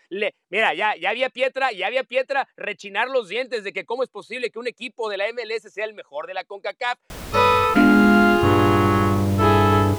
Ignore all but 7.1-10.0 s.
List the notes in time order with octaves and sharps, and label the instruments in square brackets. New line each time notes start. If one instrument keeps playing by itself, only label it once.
[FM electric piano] G2 C#5 D5 [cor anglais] A4 [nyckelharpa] B4 D#6
[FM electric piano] G#3 B3 D4 [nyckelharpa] F4 G#4 [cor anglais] F5
[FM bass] G2 [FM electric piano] A#2 [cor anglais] F#3
[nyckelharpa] E4 G#4 [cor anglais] A4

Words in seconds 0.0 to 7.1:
Le, mira, ya, ya había Pietra, ya había Pietra rechinar los dientes de que cómo es posible que un equipo de la MLS sea el mejor de la CONCACAF.